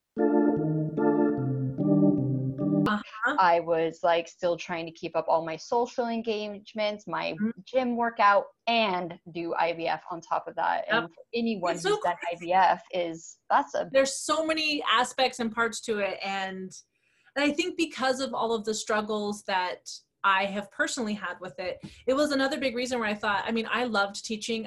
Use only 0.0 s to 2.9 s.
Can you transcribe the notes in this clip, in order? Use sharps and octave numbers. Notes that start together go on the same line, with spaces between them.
A3 D4 F4 A4
D#3
A3 D4 F4 A4
C3
D#3 G3 D4
C3
D#3 G3 D4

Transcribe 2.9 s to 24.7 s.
Uh-huh. I was like still trying to keep up all my social engagements, my mm-hmm. gym workout, and do IVF on top of that. Yep. And for anyone it's who's so done IVF is that's a there's so many aspects and parts to it. And, and I think because of all of the struggles that I have personally had with it. It was another big reason where I thought, I mean, I loved teaching.